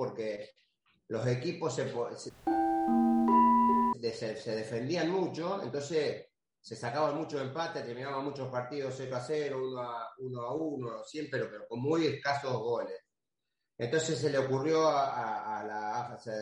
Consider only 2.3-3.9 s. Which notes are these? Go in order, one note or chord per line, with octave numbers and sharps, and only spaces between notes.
E4 G5
A#3
G4 B5
G4